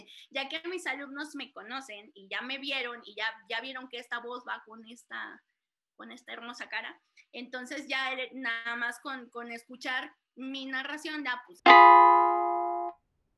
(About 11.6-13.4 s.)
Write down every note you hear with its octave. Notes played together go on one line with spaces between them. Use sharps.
F4 G#4 B5